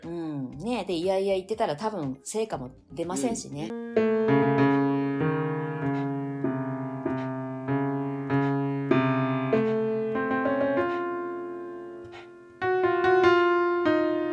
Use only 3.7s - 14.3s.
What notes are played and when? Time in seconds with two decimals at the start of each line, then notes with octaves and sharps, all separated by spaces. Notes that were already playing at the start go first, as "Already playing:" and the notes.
Already playing: A#3
3.96 A3
4.28 C#3
4.42 C#3
4.58 C#3
5.20 D#3
5.82 C#3
6.44 C3
7.06 C3
7.68 C#3
8.30 C#3
8.91 C3
9.53 A3
10.15 C4
10.31 C4
10.45 C#4
10.61 C#4
10.77 F4
12.62 F#4
12.83 F4
13.04 F#4
13.24 F4
13.85 D#4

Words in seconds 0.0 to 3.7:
う。うん。ねで、いやいや言ってたら多分成果も出ませんしね。